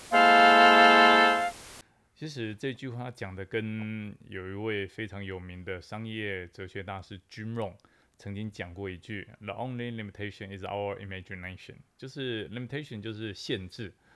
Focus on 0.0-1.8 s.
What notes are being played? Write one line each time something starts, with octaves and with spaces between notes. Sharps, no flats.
G#3 A#3 E4 A4 C5 F5